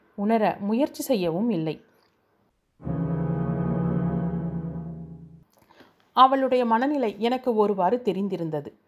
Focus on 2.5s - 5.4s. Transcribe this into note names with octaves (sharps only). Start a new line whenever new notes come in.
D#2 C#3 E3 F3